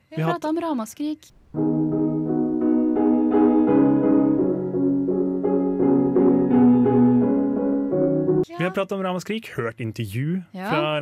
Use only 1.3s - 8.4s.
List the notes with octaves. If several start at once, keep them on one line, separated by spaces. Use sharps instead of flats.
D#3 B3 D#4 G#4
D#3 B3 D#4 G#4
B3 D#4 F#4
B3 D#4 F#4
B3 D#4 G#4
B3 D#4 G#4
C#3 G#3 D#4 G#4 B4
C#3 G#3 D#4 G#4 B4
C#3 F#3 C#4
C#3 F#3 C#4
F#3 C#4 G#4
F#3 C#4 G#4
C#3 F#3 B3 G#4
C#3 F#3 B3 G#4
B2 B3 G#4
B2 B3 G#4
G#3 C#4 B4
G#3 C#4 B4
D#3 F#3 C#4 F#4 C#5
D#3 F#3 F#4